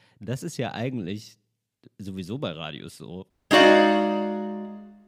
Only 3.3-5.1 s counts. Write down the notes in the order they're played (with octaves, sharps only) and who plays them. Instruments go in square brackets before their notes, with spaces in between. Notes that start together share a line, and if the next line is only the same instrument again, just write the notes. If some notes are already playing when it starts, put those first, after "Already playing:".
[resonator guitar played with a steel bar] G#3 D#4 F#4 D5 F5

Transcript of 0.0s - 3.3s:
das ist ja eigentlich sowieso bei Radios so.